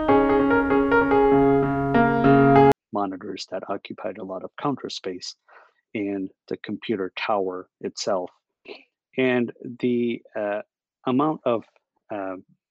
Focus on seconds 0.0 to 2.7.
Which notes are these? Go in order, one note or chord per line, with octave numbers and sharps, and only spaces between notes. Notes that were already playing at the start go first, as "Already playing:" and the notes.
Already playing: D#4
C#4 G#4
G#4
C#4
A#4
C#4 G#4
A#4
C#4
G#4
C#3
C#3
A#3
C#3
G#4